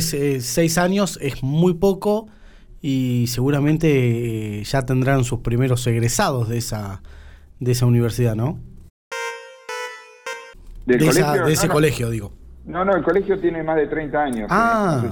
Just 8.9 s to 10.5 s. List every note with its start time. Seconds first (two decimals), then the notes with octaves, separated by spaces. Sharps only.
9.12 A#4 C5
9.69 A4 B4
10.26 A#4 C5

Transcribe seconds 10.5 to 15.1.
De, ese colegio, digo. No, no, el colegio tiene más de 30 años. Ah.